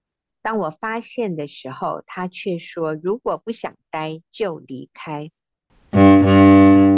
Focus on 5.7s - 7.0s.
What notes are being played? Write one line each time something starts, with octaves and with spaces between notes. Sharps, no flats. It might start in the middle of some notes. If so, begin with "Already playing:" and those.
G2
G2